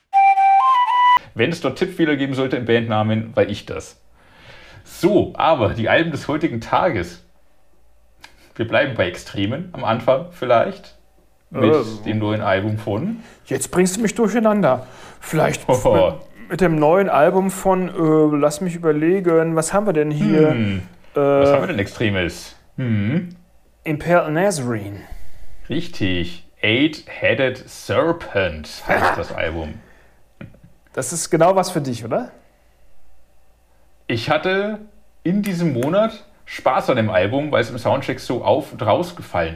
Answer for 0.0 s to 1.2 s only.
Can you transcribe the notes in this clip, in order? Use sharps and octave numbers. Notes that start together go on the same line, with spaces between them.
G5
G5
C6
B5
A5
B5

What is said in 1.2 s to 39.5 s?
Wenn es dort Tippfehler geben sollte im Bandnamen, war ich das. So, aber die Alben des heutigen Tages. Wir bleiben bei Extremen am Anfang vielleicht. Mit Oh. dem neuen Album von. Jetzt bringst du mich durcheinander. Vielleicht Hoho. Mit, dem neuen Album von, äh, lass mich überlegen, was haben wir denn hier? Hm, was haben Äh, wir denn Extremes? Hm. Imperial Nazarene. Richtig. Eight-Headed Serpent heißt das Album. Das ist genau was für dich, oder? Ich hatte in diesem Monat Spaß an dem Album, weil es im Soundcheck so auf und rausgefallen